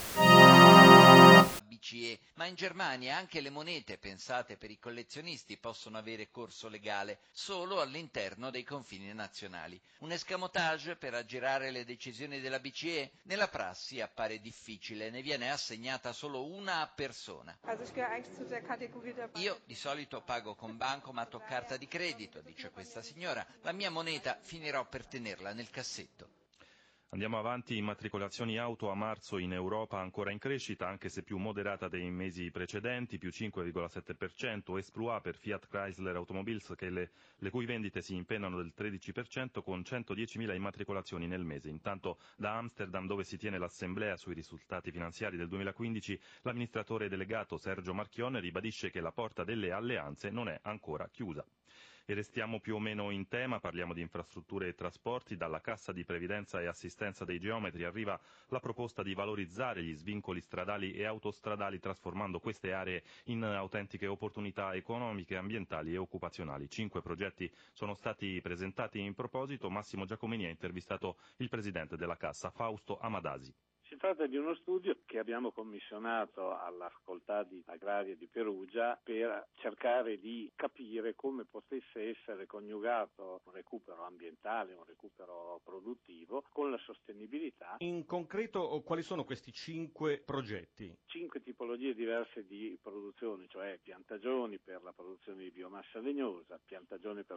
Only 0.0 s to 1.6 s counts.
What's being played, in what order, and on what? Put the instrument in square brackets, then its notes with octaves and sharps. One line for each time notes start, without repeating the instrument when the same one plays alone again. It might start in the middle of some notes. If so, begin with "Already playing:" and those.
[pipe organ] C3 F3 G3 D#5 A#5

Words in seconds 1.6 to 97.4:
BCE, ma in Germania anche le monete pensate per i collezionisti possono avere corso legale solo all'interno dei confini nazionali. Un escamotage per aggirare le decisioni della BCE nella prassi appare difficile, ne viene assegnata solo una a persona. Io di solito pago con bancomat o carta di credito, dice questa signora. La mia moneta finirò per tenerla nel cassetto. Andiamo avanti, immatricolazioni auto a marzo in Europa ancora in crescita, anche se più moderata dei mesi precedenti, più 5,7%, Esploa per Fiat Chrysler Automobiles che le, le cui vendite si impennano del 13% con 110.000 immatricolazioni nel mese. Intanto da Amsterdam, dove si tiene l'assemblea sui risultati finanziari del 2015, l'amministratore delegato Sergio Marchionne ribadisce che la porta delle alleanze non è ancora chiusa. E restiamo più o meno in tema, parliamo di infrastrutture e trasporti, dalla Cassa di Previdenza e Assistenza dei Geometri arriva la proposta di valorizzare gli svincoli stradali e autostradali trasformando queste aree in autentiche opportunità economiche, ambientali e occupazionali. Cinque progetti sono stati presentati in proposito, Massimo Giacomini ha intervistato il Presidente della Cassa, Fausto Amadasi. Si tratta di uno studio che abbiamo commissionato alla Facoltà di Agraria di Perugia per cercare di capire come potesse essere coniugato un recupero ambientale, un recupero produttivo con la sostenibilità. In concreto quali sono questi cinque progetti? Cinque tipologie diverse di produzione, cioè piantagioni per la produzione di biomassa legnosa, piantagioni per